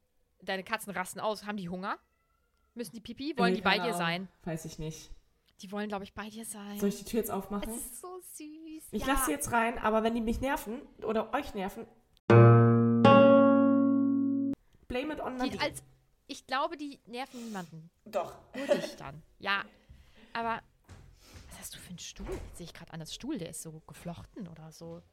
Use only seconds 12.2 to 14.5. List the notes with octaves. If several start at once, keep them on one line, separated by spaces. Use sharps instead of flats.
A#2
C#4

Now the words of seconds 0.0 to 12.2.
Deine Katzen rasten aus. Haben die Hunger? Müssen die Pipi? Wollen Nee, die bei dir sein? Weiß ich nicht. Die wollen, glaube ich, bei dir sein. Soll ich die Tür jetzt aufmachen? es ist so süß. Ich ja. lasse sie jetzt rein, aber wenn die mich nerven oder euch nerven,